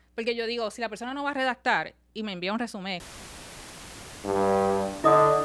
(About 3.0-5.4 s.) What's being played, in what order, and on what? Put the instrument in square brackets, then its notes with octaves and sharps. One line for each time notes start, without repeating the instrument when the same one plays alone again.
[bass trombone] G2
[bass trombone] D3 [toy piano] E4 D#5 D#6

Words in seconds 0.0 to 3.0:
Porque yo digo, si la persona no va a redactar y me envía un resumen